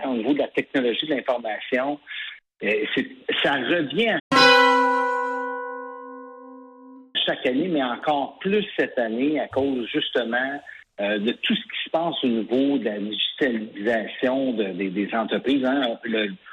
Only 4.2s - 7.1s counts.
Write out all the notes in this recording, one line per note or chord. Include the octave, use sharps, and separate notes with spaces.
C4 B4